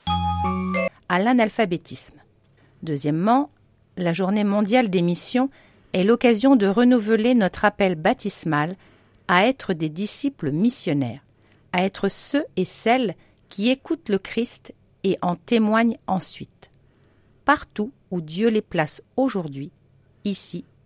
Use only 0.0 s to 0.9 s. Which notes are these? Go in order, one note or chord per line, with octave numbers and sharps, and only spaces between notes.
F2 G#5 D#6
F#3 C#6 D6
C5 C#5 E5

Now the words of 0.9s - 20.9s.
à l'analphabétisme. Deuxièmement, la journée mondiale des missions est l'occasion de renouveler notre appel baptismal à être des disciples missionnaires, à être ceux et celles qui écoutent le Christ et en témoignent ensuite partout où Dieu les place aujourd'hui, ici